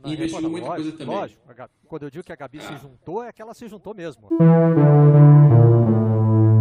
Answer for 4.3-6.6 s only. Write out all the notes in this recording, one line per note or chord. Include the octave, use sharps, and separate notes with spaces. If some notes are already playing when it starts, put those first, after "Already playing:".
Already playing: E4
E3
D3
D3
A#2 E4
A2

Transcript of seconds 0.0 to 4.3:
investigou muita lógico, coisa também. Lógico. Quando eu digo que a Gabi ah. se juntou, é que ela se juntou mesmo.